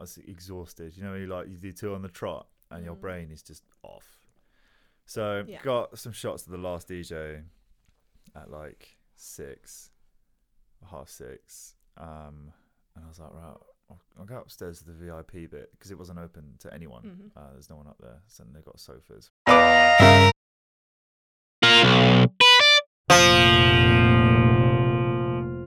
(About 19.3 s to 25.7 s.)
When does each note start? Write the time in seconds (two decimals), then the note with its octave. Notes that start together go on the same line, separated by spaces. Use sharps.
19.47 E2 B4 D#5 F5 A#5 D6
20.00 G2 C#3 A#4 E5
21.63 F4 A#4
21.83 B1
22.41 B4
22.61 D5
23.10 F1 A#2 F3